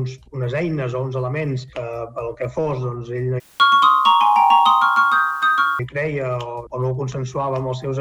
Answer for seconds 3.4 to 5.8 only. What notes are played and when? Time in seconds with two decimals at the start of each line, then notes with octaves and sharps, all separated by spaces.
3.60 C#6 F6
3.72 C#6
3.82 C6 D#6
4.05 A#5 C#6
4.20 G#5 C6
4.36 G5 A#5
4.50 A#5 C#6
4.66 C6 D#6
4.81 C#6 F6
4.96 C#6 F6
5.12 D#6 G6
5.42 D#6 G6
5.58 C#6 F6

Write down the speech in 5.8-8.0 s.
hi creia o, o no ho consensuava amb els seus